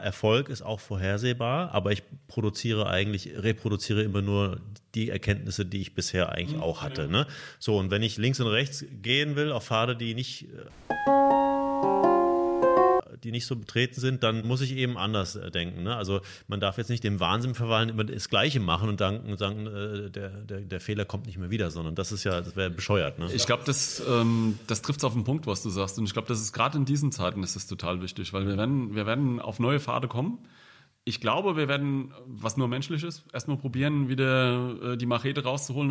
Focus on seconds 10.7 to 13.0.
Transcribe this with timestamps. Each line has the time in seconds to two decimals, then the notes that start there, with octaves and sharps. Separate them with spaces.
10.90 G#5
11.07 C#4
11.30 A#5
11.83 G3
12.03 F4
12.62 C5
12.77 F#4